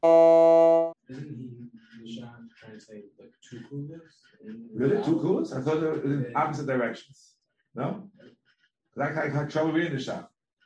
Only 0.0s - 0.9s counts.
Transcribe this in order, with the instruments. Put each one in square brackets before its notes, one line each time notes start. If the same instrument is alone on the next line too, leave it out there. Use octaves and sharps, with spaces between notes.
[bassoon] E3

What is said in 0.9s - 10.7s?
Isn't he Nishan trying to say like two coolers? Really, two kulas? I thought they were in opposite directions. No, because I, I had trouble reading the shop.